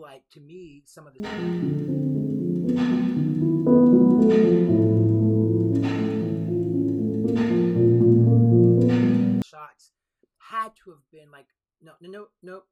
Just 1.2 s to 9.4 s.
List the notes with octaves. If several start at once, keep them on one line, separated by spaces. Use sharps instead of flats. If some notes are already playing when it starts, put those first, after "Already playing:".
Already playing: G#3
F3
D3
C4
G#3
F3
B3
F#3
D#3
E4
B3
F#3
A3
F3
A2
A2
A3
F3
C#4
A3
E3
F4
C#4
A3
A#3
F3
A#2
A#2
A#3
F3
B3
G3